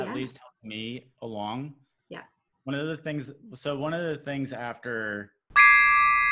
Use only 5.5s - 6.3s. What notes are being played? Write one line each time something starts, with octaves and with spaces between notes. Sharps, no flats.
D6 G#6 B6 C7 D7 D#7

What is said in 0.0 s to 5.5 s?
at least helped me along? Yeah. One of the things, so one of the things after